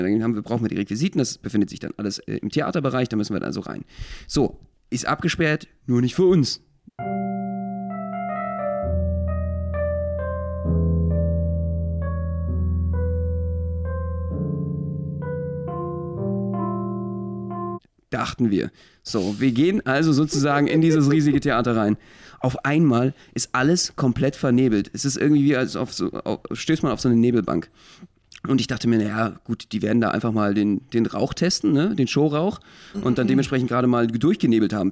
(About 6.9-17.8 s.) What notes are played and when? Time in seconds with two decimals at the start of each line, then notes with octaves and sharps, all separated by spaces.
6.99 B2 G3 F5
7.90 E5
8.13 F5
8.29 D#5
8.36 E5
8.59 D5
8.82 E2 B2 F#3
9.28 D#5
9.74 D5
10.19 C5
10.65 E2 C#3 E3 G#3
11.11 D5
12.02 C#5
12.48 E2 B2 F#3
12.93 B4
13.85 C5
14.30 F#2 D3 F3 G#3
15.22 B4
15.68 F4
16.14 A#2 G3
16.53 F4
16.59 E4
17.50 F4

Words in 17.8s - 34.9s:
dachten wir. So, wir gehen also sozusagen in dieses riesige Theater rein. Auf einmal ist alles komplett vernebelt. Es ist irgendwie wie als auf so, auf, stößt man auf so eine Nebelbank. Und ich dachte mir, naja, gut, die werden da einfach mal den, den Rauch testen, ne? den Showrauch, und dann dementsprechend gerade mal durchgenebelt haben.